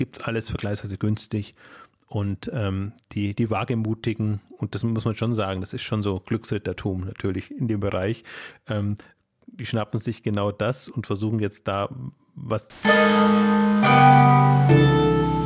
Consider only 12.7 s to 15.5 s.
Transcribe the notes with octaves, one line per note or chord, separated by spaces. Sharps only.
G#3 A4 A#4 D#5
C#3 B3 D4 G4 A#4
C2 D3 E3 A4